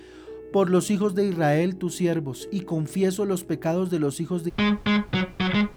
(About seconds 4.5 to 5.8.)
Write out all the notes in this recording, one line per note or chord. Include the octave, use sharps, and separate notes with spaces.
G#3
G#3
F#3
F#3
G#3